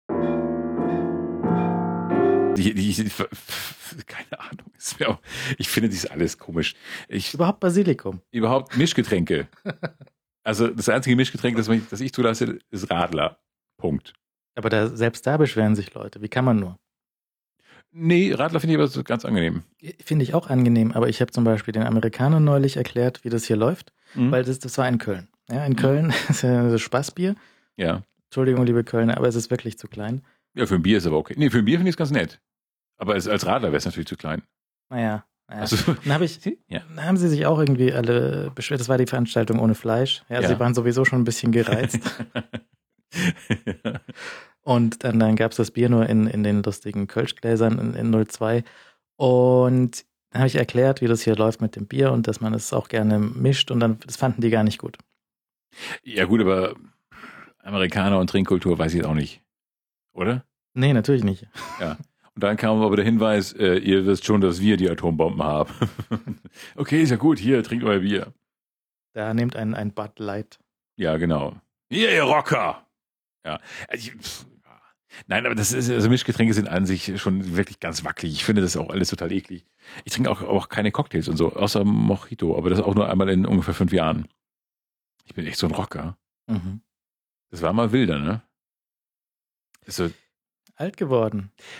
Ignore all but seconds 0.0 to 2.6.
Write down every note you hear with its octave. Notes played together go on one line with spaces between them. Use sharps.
E2 E3 A#3 F4
F2 E3 A#3 C#4 F4
G#2 F3 A#3
G#2 G3 C#4 F4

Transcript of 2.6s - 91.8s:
Ich, ich, ich, keine Ahnung. Auch, ich finde dies alles komisch. Ich, überhaupt Basilikum? Überhaupt Mischgetränke. also das einzige Mischgetränk, das, ich, das ich zulasse, ist Radler. Punkt. Aber da, selbst da beschweren sich Leute. Wie kann man nur? Nee, Radler finde ich aber so ganz angenehm. Finde ich auch angenehm, aber ich habe zum Beispiel den Amerikanern neulich erklärt, wie das hier läuft, mhm. weil das, das war in Köln. Ja, in Köln mhm. ist ja das Spaßbier. Ja. Entschuldigung, liebe Kölner, aber es ist wirklich zu klein. Ja, für ein Bier ist aber okay. Nee, für ein Bier finde ich es ganz nett. Aber als, als Radler wäre es natürlich zu klein. Naja. naja. Also, dann, hab ich, ja. dann haben sie sich auch irgendwie alle beschwert. Das war die Veranstaltung ohne Fleisch. Ja, ja. sie waren sowieso schon ein bisschen gereizt. Und dann, dann gab es das Bier nur in, in den lustigen Kölschgläsern in, in 02. Und dann habe ich erklärt, wie das hier läuft mit dem Bier und dass man es auch gerne mischt. Und dann, das fanden die gar nicht gut. Ja, gut, aber Amerikaner und Trinkkultur weiß ich jetzt auch nicht. Oder? Nee, natürlich nicht. Ja. Und dann kam aber der Hinweis, äh, ihr wisst schon, dass wir die Atombomben haben. okay, ist ja gut, hier, trinkt euer Bier. Da nehmt ein, ein Bud Light. Ja, genau. Hier, ihr Rocker! Ja. Ich, Nein, aber das ist, also Mischgetränke sind an sich schon wirklich ganz wackelig. Ich finde das auch alles total eklig. Ich trinke auch, auch keine Cocktails und so, außer Mojito, aber das auch nur einmal in ungefähr fünf Jahren. Ich bin echt so ein Rocker. Mhm. Das war mal wilder, ne? So, Alt geworden.